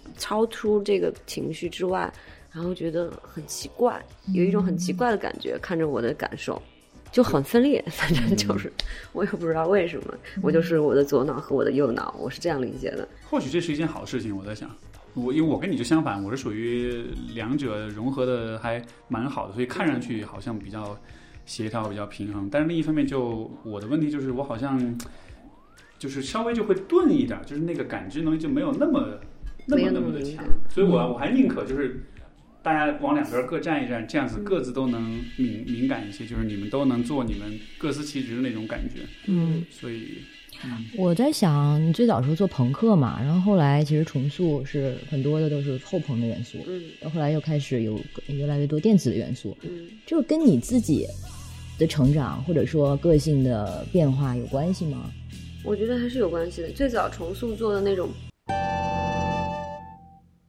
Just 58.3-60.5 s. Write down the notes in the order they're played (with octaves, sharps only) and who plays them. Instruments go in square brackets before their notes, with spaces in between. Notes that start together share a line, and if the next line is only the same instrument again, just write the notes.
[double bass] F1 E2 [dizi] D5 [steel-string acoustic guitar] G5 [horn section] A5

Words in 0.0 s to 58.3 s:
超出这个情绪之外，然后觉得很奇怪，有一种很奇怪的感觉，看着我的感受。就很分裂，反正就是我也不知道为什么，我就是我的左脑和我的右脑，我是这样理解的。或许这是一件好事情，我在想，我因为我跟你就相反，我是属于两者融合的还蛮好的，所以看上去好像比较协调、比较平衡。但是另一方面就，我的问题就是我好像就是稍微就会钝一点，就是那个感知能力就没有那么那么那么的强。所以我我还宁可就是。大家往两边各站一站，这样子各自都能敏敏感一些，就是你们都能做你们各司其职的那种感觉。嗯，所以，嗯，我在想，你最早时候做朋克嘛，然后后来其实重塑是很多的都是后朋的元素，嗯。到后来又开始有越来越多电子的元素，嗯，就跟你自己的成长或者说个性的变化有关系吗？我觉得还是有关系的。最早重塑做的那种